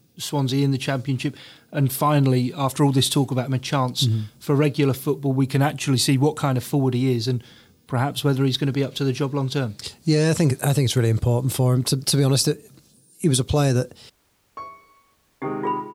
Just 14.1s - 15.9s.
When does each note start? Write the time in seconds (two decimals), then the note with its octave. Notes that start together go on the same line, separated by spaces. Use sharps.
14.57 C#6
15.42 C3 D#3 G#3 G4
15.63 F4 G#4 B5